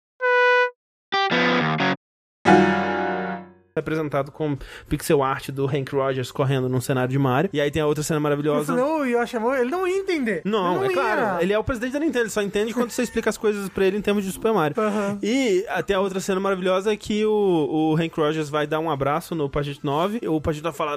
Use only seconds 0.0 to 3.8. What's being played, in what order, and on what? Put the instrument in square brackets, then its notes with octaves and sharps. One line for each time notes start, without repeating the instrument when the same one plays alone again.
[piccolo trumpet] B4
[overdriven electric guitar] G4
F3 B3
D#2
C#3 F#3
[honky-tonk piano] F#2 D#3 G3 F4 F#4 G#5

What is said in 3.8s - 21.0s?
é representado com pixel art do Hank Rogers correndo num cenário de Mario, e aí tem a outra cena maravilhosa. falou, o Yoshi amor, ele não ia entender. Não, ele é claro. ia. Ele é o presidente da Nintendo, ele só entende quando você explica as coisas pra ele em termos de Super Mario. Aham. E até a outra cena maravilhosa é que o, o Hank Rogers vai dar um abraço no Pagito 9 e o Pagito 9 fala: